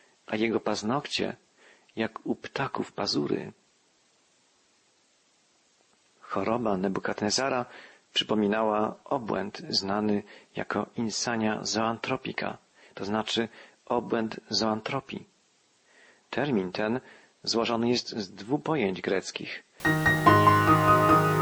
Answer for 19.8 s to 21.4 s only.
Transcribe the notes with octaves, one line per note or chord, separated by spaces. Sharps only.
D#3 A#6
A#6
G#2 C6
C6
D#3 D#6
D#6
D#3 D#6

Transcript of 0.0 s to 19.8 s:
a jego paznokcie jak u ptaków pazury. Choroba Nebukadnezara przypominała obłęd znany jako insania zoantropika, to znaczy obłęd zoantropii. Termin ten złożony jest z dwóch pojęć greckich